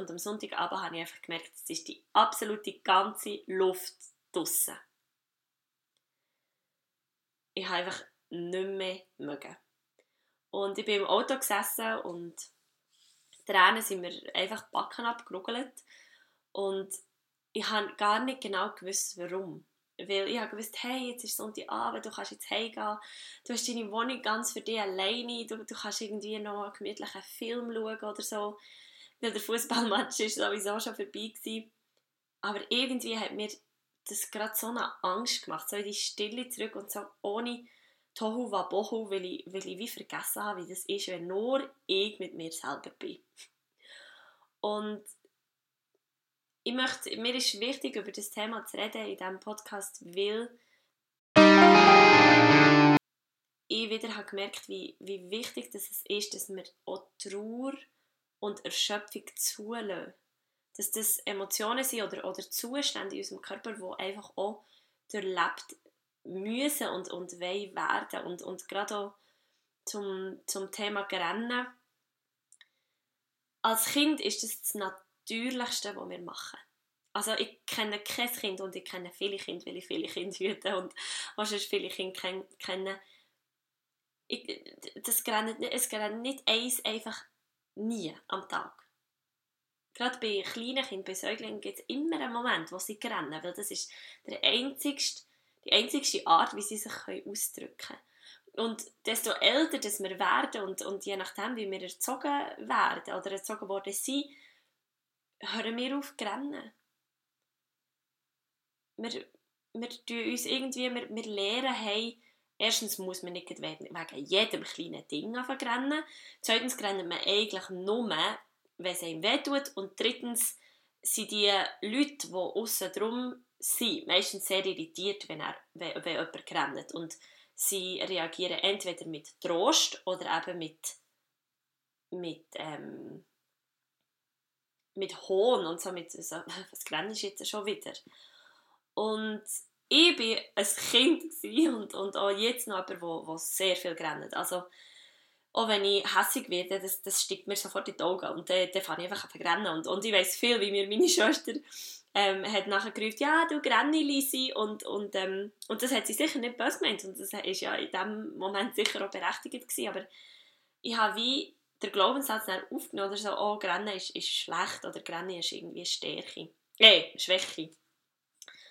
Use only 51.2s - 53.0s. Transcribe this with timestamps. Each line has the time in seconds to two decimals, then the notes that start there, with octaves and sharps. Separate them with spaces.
51.36 G3 D#4 D#5
51.57 G5
51.61 F4 F5
51.75 G#4
51.87 G4 G5
52.13 D4
52.50 D3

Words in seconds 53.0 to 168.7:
ich wieder habe gemerkt, wie, wie wichtig das ist, dass wir auch Trauer und Erschöpfung zulassen. Dass das Emotionen sind oder, oder Zustände in unserem Körper, die einfach auch durchlebt müssen und, und wollen werden. Und, und gerade auch zum, zum Thema Rennen. Als Kind ist das das Natürlichste, was wir machen. Also ich kenne kein Kind und ich kenne viele Kinder, weil ich viele Kinder hüte und wahrscheinlich viele Kinder kenne. Ich, das gerannt, es gerannt nicht eins einfach nie am Tag. Gerade bei kleinen Kindern, bei Säuglingen gibt es immer einen Moment, wo sie rennen, weil das ist der einzigste, die einzigste Art, wie sie sich ausdrücken können. Und desto älter dass wir werden und, und je nachdem, wie wir erzogen werden oder erzogen worden sind, hören wir auf zu rennen. Wir, wir tun uns irgendwie, wir, wir lernen, hey, erstens muss man nicht wegen, jedem kleinen Ding rennen. Zweitens rennen wir eigentlich nur, wenn es einem wehtut. Und drittens sind die Leute, die außen drum sind, meistens sehr irritiert, wenn, er, wenn, wenn jemand rennt. Und Sie reagieren entweder mit Trost oder eben mit, mit, ähm, mit Hohn und so mit so, was grenzt jetzt schon wieder? Und ich war ein Kind und, und auch jetzt noch jemand, wo sehr viel grenzt. Also, auch wenn ich hässig werde, das, das steigt mir sofort in die Augen und dann, dann fange ich einfach an rennen. Und, und ich weiß viel, wie mir meine Schwester ähm, hat nachher gerufen, ja, du Granny Lisi und, und, ähm, und das hat sie sicher nicht böse gemeint und das war ja in dem Moment sicher auch berechtigt gewesen, aber ich habe wie der Glaubenssatz dann aufgenommen so, oh, Granny ist, ist schlecht oder Granny ist irgendwie Stärke, äh, Schwäche.